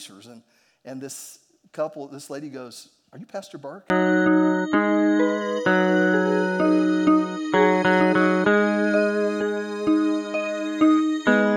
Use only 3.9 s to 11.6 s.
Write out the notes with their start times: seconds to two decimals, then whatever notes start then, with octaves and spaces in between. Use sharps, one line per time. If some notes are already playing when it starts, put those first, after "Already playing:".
Already playing: F#3 D#4
4.26 D#4
4.73 G#3 D#4
5.19 B4
5.66 F#3 D#4
6.14 G#4
6.60 D#4
7.07 D#4
7.54 F#3 G#4
7.85 F#3
8.00 D#4
8.15 F#3
8.46 G#3 G#4
8.94 D#5
9.40 G#4
9.87 D#4
10.34 D#5
10.81 D#4
11.27 G#3 B3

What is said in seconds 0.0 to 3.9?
and, and this couple, this lady goes, Are you Pastor Burke?